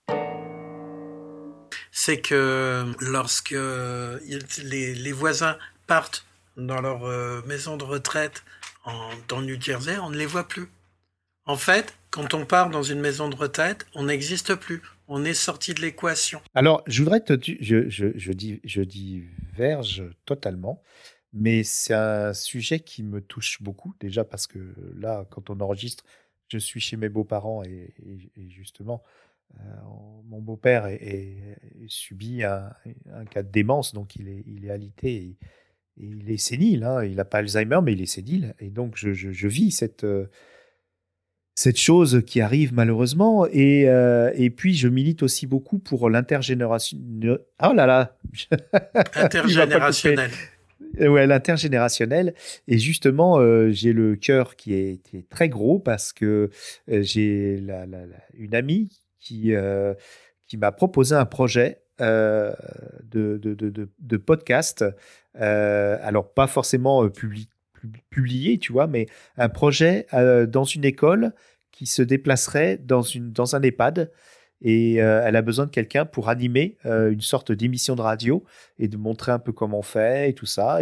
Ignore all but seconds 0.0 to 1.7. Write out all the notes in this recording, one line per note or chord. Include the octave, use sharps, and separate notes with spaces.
A1 B3 D4 A4 A#4 D5 F#5 A#5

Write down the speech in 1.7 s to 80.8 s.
c'est que lorsque ils- les, les voisins partent dans leur euh, maison de retraite en, dans le New Jersey, on ne les voit plus. En fait, quand on part dans une maison de retraite, on n'existe plus. On est sorti de l'équation. Alors, je voudrais te, tu- je, je, je, dis, je diverge totalement, mais c'est un sujet qui me touche beaucoup déjà parce que là, quand on enregistre, je suis chez mes beaux-parents et, justement, euh, mon beau-père subit un, cas de démence, donc il est, il est alité et, il est sénile. hein. Il n'a pas Alzheimer, mais il est sénile, et donc je, je, je vis cette euh, cette chose qui arrive malheureusement. Et, euh, et puis, je milite aussi beaucoup pour l'intergénération. Oh là là Intergénérationnel. Ouais, l'intergénérationnel. Et justement, euh, j'ai le cœur qui est, qui est très gros parce que euh, j'ai la, la- la- une amie qui, euh, qui m'a proposé un projet euh, de, de, de, podcast. Euh, alors, pas forcément public, pub- publié, tu vois, mais un projet euh, dans une école qui se déplacerait dans, une, dans un EHPAD. Et euh, elle a besoin de quelqu'un pour animer euh, une sorte d'émission de radio et de montrer un peu comment on fait et tout ça.